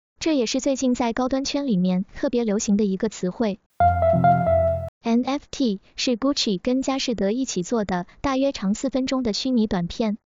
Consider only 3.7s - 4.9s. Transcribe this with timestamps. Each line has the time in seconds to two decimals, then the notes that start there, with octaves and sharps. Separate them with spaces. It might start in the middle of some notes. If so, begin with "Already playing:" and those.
3.80 F2 F5
4.02 E5
4.13 C3 F3
4.24 F5
4.47 F2 E5